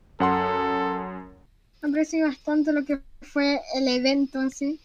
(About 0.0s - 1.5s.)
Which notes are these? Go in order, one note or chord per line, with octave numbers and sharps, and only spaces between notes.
F#2 A4 F#5 C6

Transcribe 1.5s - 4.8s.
Aprecio bastante lo que fue el evento en sí.